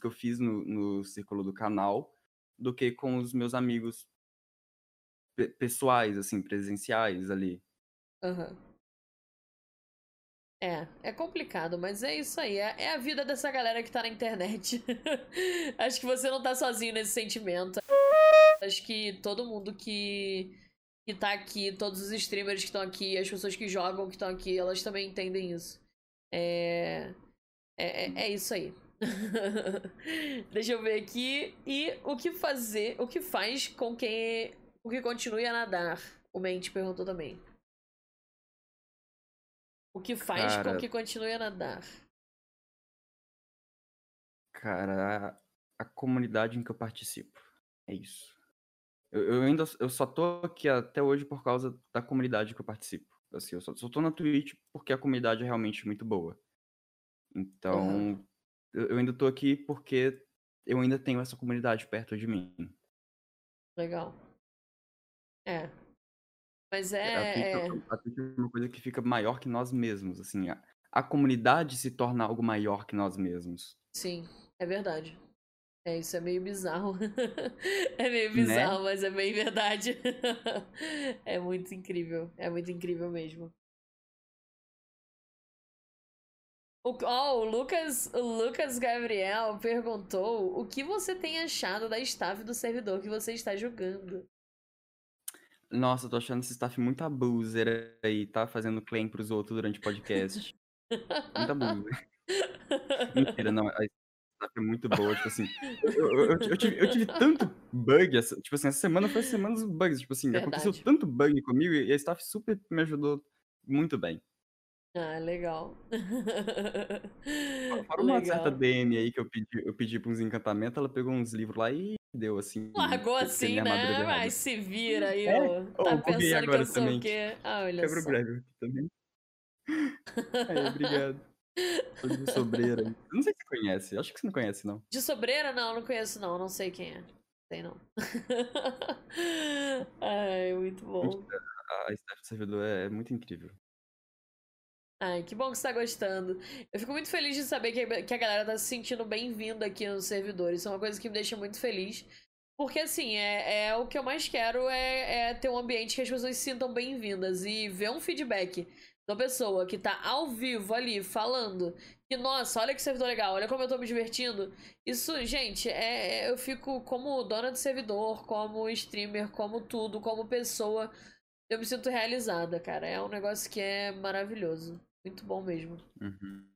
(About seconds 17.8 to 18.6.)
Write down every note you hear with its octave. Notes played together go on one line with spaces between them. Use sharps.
C#5
D#5
D#5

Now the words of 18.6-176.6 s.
Acho que todo mundo que, que tá aqui, todos os streamers que estão aqui, as pessoas que jogam que estão aqui, elas também entendem isso. É. É, é, é isso aí. Deixa eu ver aqui. E o que fazer, o que faz com quem o que continue a nadar? O Mente perguntou também. O que faz cara, com que continue a nadar? Cara, a, a, comunidade em que eu participo. É isso. Eu, eu, ainda eu só tô aqui até hoje por causa da comunidade que eu participo. Assim, eu só, só tô na Twitch porque a comunidade é realmente muito boa. Então, uhum. eu, eu ainda tô aqui porque eu ainda tenho essa comunidade perto de mim. Legal. É, mas é. A Twitch, é... a Twitch é uma coisa que fica maior que nós mesmos, assim. A, a comunidade se torna algo maior que nós mesmos. Sim, é verdade. É, isso é meio bizarro. é meio né? bizarro, né? mas é bem verdade. é muito incrível. É muito incrível mesmo. O, oh, o Lucas, o Lucas Gabriel perguntou o que você tem achado da staff do servidor que você está jogando. Nossa, eu tô achando esse staff muito abuser aí, tá? Fazendo claim pros outros durante o podcast. Muita blusa. Mentira, não. A staff é muito boa, tipo assim. Eu, eu, eu, tive, eu tive tanto bug, essa, tipo assim, essa semana foi a semana dos bugs. Tipo assim, aconteceu Verdade. tanto bug comigo e a staff super me ajudou muito bem. Ah, legal. Fora uma certa Legal. DM aí que eu pedi, eu pedi pra uns encantamentos, ela pegou uns livros lá e deu assim. Largou que- que assim, né? Mas se vira aí, É? ó. Oh, Tá pensando que agora eu sou também. o quê? Ah, olha Quebra o só. breve aqui também. Aí, obrigado. Tô de sobreira Não sei se você conhece, acho que você não conhece, não. De sobreira, não, não conheço, não. Não sei quem é. Sei não. Ai, muito bom. A staff do servidor é muito incrível. Ai, que bom que você tá gostando. Eu fico muito feliz de saber que, a galera tá se sentindo bem-vinda aqui no servidor. Isso é uma coisa que me deixa muito feliz. Porque, assim, é, é o que eu mais quero é, é ter um ambiente que as pessoas se sintam bem-vindas. E ver um feedback da pessoa que tá ao vivo ali falando que, nossa, olha que servidor legal, olha como eu tô me divertindo. Isso, gente, é, é- eu fico como dona de servidor, como streamer, como tudo, como pessoa. Eu me sinto realizada, cara. É um negócio que é maravilhoso. Muito bom mesmo. Uhum.